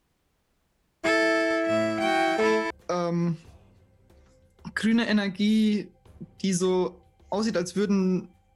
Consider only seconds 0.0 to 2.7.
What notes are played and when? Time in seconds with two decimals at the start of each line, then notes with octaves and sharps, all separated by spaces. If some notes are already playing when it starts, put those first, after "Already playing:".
1.04 E4 A4
1.66 A2 E5
2.00 F#4 G5
2.38 A3 E4 A4